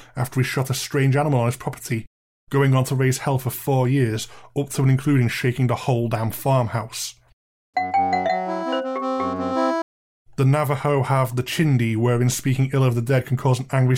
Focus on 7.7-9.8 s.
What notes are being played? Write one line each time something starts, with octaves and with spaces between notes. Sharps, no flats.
F#2 F#5
F#2 G5
F#3 F#5
E5
F#3 F#5
E4
C4
C5
C4
G4
C4
F#2 G4
C4
E4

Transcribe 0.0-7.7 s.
after he shot a strange animal on his property, going on to raise hell for four years, up to and including shaking the whole damn farmhouse.